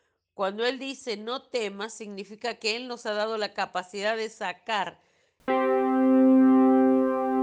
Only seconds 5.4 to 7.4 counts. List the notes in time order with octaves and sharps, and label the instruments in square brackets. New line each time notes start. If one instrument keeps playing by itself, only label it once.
[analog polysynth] C4 G4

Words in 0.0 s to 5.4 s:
Cuando Él dice no temas, significa que Él nos ha dado la capacidad de sacar